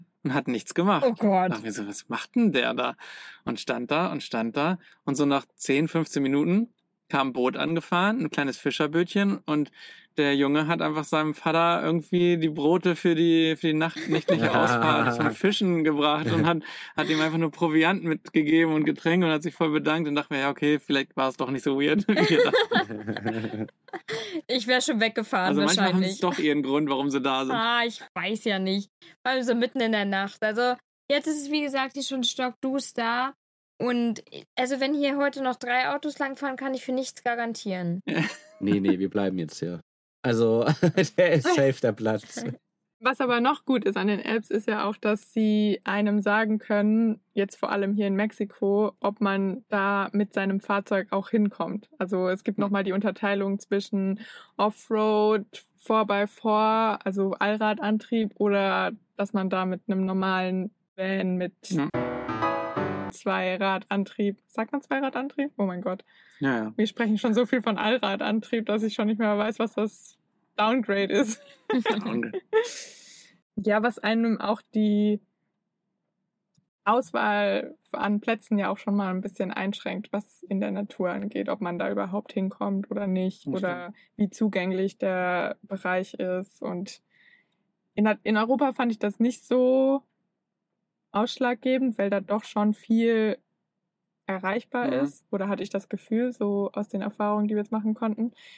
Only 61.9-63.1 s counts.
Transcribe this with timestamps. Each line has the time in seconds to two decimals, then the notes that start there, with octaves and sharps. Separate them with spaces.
61.94 D2 B2 E3
62.28 A2
62.42 E3 E4 C#5 G#5 B5 D#6
62.76 G2 D3 F#3